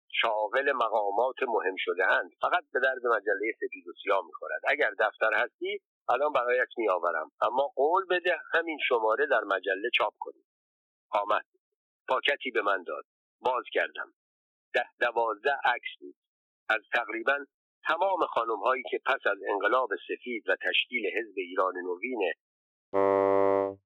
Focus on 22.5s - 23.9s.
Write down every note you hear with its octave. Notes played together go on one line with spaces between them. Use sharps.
G2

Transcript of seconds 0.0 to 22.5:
شاغل مقامات مهم شده اند فقط به درد مجله سپید و سیاه می‌خورد. اگر دفتر هستی الان برایت میآورم. اما قول بده همین شماره در مجله چاپ کنی. آمد. پاکتی به من داد. باز کردم. ده دوازده عکس بود. از تقریبا تمام خانم هایی که پس از انقلاب سفید و تشکیل حزب ایران نوین